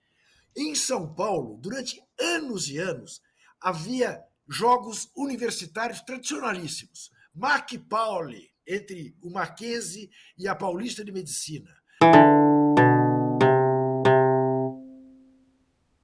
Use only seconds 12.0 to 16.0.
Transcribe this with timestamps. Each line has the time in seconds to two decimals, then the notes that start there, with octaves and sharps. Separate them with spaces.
12.01 E3
12.13 D3
12.77 B2
13.41 C3
14.05 C3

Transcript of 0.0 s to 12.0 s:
Em São Paulo, durante anos e anos, havia jogos universitários tradicionalíssimos. Mac Pauli, entre o Mackenzie e a Paulista de Medicina.